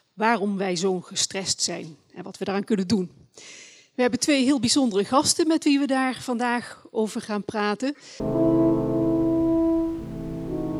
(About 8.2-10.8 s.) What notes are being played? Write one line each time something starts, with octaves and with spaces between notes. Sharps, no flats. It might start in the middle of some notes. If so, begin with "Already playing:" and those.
Already playing: C3 D#3 A3
E4
E4
C3 E3 A3
D#4 F#4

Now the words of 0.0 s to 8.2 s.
waarom wij zo gestrest zijn en wat we daaraan kunnen doen. We hebben twee heel bijzondere gasten met wie we daar vandaag over gaan praten.